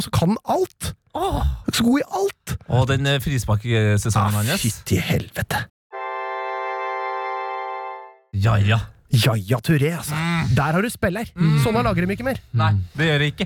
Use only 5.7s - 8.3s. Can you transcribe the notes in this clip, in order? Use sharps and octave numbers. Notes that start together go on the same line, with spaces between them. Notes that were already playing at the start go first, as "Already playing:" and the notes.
G4 A#4 C5 E5 A5 C6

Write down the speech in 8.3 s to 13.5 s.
Ja, ja. Yaya Touré, altså. Der har du spiller. Sånne lager de ikke mer. Nei, det gjør de ikke.